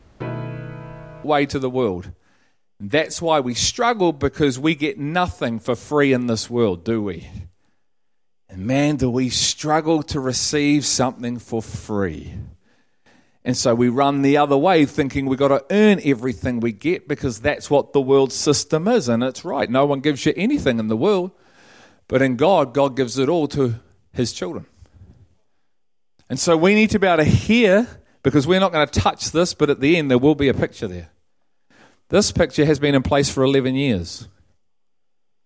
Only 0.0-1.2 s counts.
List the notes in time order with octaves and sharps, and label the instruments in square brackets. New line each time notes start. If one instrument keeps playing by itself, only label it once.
[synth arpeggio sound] B2 [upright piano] D#3 A3 E4 B4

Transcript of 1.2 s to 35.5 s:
way to the world. That's why we struggle because we get nothing for free in this world, do we? And man, do we struggle to receive something for free. And so we run the other way thinking we've got to earn everything we get because that's what the world system is. And it's right. No one gives you anything in the world. But in God, God gives it all to his children. And so we need to be able to hear because we're not going to touch this, but at the end, there will be a picture there. This picture has been in place for 11 years.